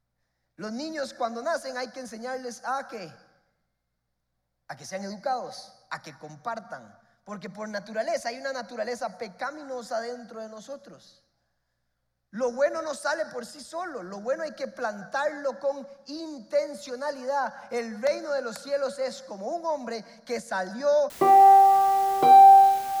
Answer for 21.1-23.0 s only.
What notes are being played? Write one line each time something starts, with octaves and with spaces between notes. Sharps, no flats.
G4
G5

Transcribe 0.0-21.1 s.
Los niños cuando nacen hay que enseñarles a que a que sean educados, a que compartan, porque por naturaleza hay una naturaleza pecaminosa dentro de nosotros. Lo bueno no sale por sí solo, lo bueno hay que plantarlo con intencionalidad. El reino de los cielos es como un hombre que salió